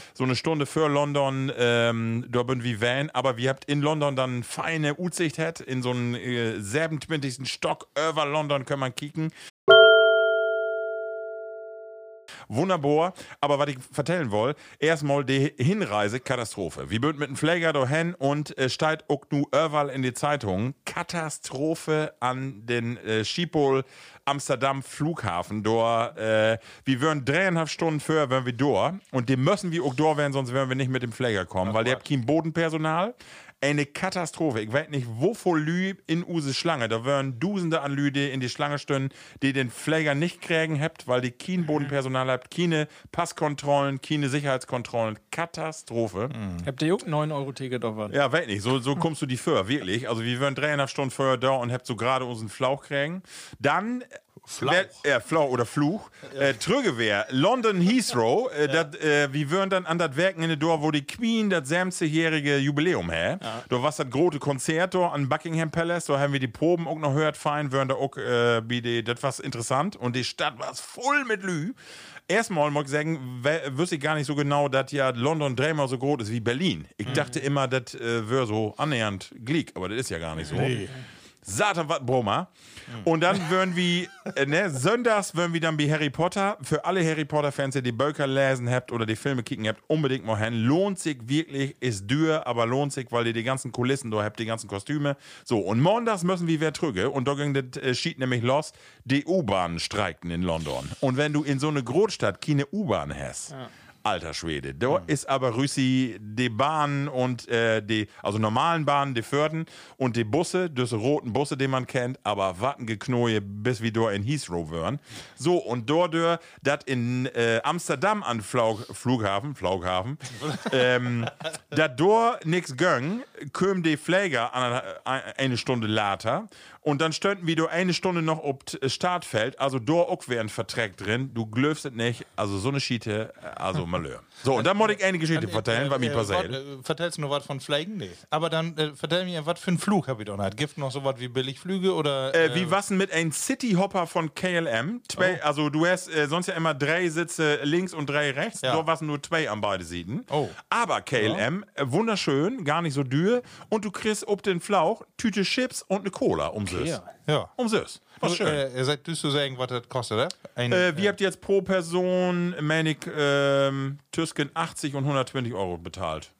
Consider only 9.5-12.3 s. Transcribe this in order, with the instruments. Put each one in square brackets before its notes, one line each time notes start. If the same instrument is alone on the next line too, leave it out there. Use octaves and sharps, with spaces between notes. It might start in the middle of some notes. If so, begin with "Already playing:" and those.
[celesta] G4 A4 E5 F6 G7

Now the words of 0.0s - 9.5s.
so eine Stunde für London ähm, da bin wie Van, aber wir habt in London dann feine Utsicht hat in so einen äh, 27. Stock über London kann man kicken.